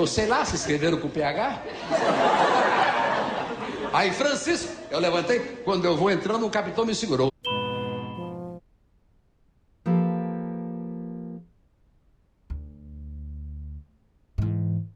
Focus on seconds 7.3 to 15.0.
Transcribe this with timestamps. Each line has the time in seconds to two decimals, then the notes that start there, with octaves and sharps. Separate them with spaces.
7.45 F2 G#2 B2 B4 B5 E7 G7
8.15 F3
9.86 F3 A#3 G4 A4 B4
12.50 D2
14.38 G#2 E3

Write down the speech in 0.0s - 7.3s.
Eu sei lá se escreveram com PH. Aí, Francisco, eu levantei. Quando eu vou entrando, o capitão me segurou.